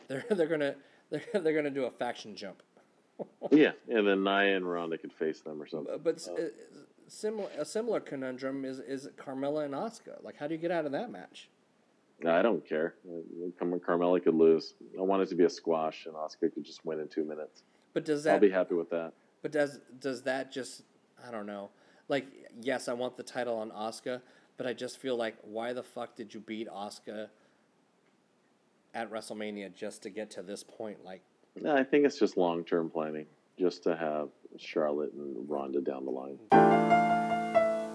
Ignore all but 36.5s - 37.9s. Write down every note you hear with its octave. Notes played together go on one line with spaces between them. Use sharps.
E3 A3 D4 F4 G4 G5
F5
F5
F5
F5
E5